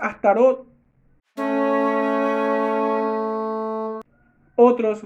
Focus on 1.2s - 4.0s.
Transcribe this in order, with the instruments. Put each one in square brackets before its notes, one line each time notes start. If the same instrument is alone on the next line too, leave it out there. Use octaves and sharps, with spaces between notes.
[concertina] A3 [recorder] C#4